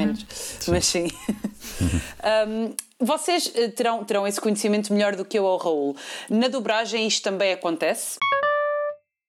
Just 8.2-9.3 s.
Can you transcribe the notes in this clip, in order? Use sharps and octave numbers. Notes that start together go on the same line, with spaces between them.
C#6
C#5
D5